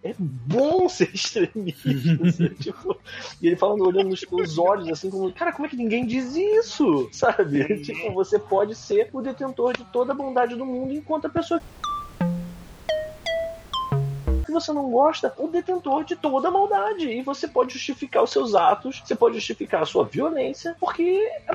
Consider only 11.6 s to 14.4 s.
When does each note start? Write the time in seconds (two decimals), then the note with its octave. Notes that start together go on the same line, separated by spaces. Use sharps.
11.84 D6
12.21 F3
12.89 D#5
13.26 E5
13.73 C6
13.92 C#3
14.27 C2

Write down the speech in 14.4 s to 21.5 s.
que você não gosta, o detentor de toda a maldade. E você pode justificar os seus atos, você pode justificar a sua violência, porque a